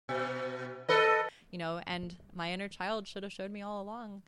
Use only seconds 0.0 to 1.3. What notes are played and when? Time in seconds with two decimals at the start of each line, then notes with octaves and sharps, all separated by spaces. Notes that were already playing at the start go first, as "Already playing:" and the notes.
0.09 B2
0.88 A4 B4 D#5